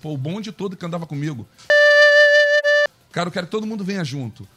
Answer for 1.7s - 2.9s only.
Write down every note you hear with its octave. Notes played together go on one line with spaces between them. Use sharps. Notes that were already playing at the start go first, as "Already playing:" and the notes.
Already playing: D5
D5